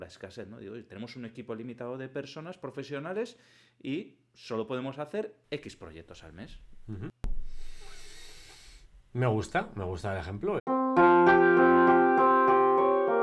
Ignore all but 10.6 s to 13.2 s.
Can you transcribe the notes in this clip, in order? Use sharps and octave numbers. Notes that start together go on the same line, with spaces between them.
C4
F3
G4
C4
G4
C4
G4
C#5
A#3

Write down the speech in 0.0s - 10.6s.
La escasez, ¿no? Digo, tenemos un equipo limitado de personas profesionales y solo podemos hacer X proyectos al mes. Me gusta, me gusta el ejemplo.